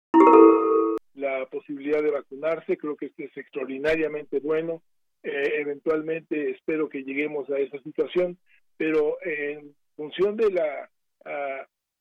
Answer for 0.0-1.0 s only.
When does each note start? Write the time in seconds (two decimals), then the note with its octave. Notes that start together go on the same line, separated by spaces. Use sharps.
0.14 E4
0.20 G4
0.27 A#4
0.33 A4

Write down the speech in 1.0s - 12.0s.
la posibilidad de vacunarse. Creo que esto es extraordinariamente bueno. Eh, eventualmente espero que lleguemos a esa situación, pero en función de la ah,